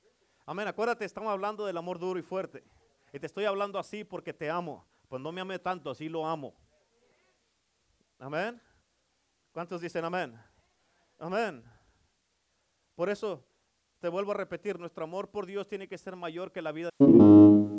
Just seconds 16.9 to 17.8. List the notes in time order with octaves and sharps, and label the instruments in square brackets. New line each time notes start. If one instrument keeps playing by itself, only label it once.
[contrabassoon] C#3
E2
A#2
G#2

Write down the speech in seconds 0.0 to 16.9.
Amén. Acuérdate, estamos hablando del amor duro y fuerte. Y te estoy hablando así porque te amo. Pues no me ame tanto, así lo amo. Amén. ¿Cuántos dicen amén? Amén. Por eso te vuelvo a repetir, nuestro amor por Dios tiene que ser mayor que la vida